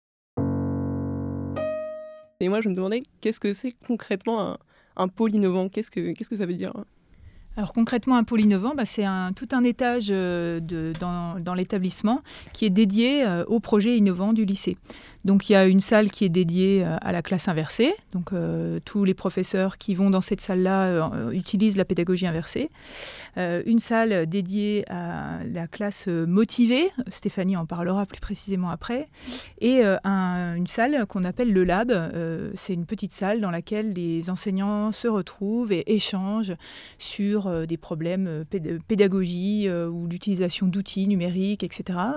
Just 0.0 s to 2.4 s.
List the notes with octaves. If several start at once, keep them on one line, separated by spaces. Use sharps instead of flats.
F#1
D#5